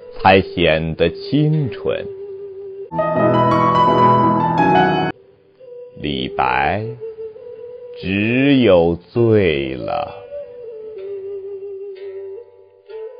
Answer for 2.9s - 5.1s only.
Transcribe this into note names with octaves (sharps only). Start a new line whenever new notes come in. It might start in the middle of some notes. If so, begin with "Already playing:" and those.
Already playing: E2 A5
D#5
B2 G#3 B3 E4 D#5
B5
E2 C#6
B5
B2 G#3 B3 E4
B5
E2
A5
D#3 F#3 C#4 E4 G#5
F#5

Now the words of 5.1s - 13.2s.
李白只有醉了。